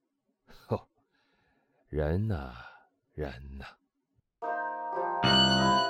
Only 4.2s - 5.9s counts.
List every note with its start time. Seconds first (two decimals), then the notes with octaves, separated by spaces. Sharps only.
4.42 A#3 D#4 C5
4.92 F3 G3 G4
5.24 C2 F#6
5.57 E4 D#5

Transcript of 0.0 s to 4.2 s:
哦，人呐，人呐，